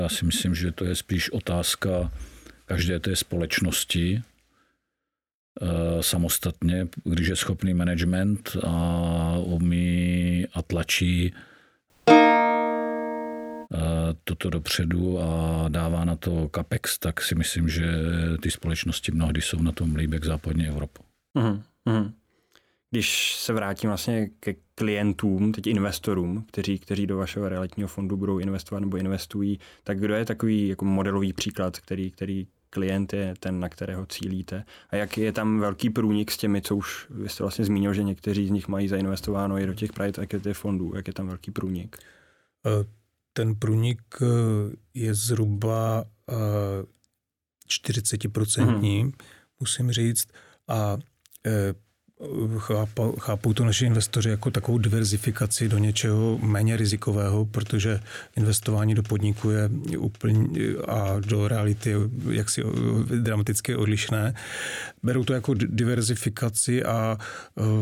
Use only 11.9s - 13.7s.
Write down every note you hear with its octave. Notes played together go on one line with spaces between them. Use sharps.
A#3 D#4